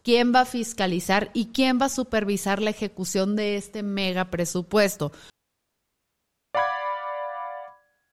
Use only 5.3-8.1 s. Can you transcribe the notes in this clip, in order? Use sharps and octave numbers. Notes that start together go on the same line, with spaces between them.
D5 F5 F#5 B5 D6 G#6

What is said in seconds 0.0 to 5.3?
¿Quién va a fiscalizar y quién va a supervisar la ejecución de este mega presupuesto?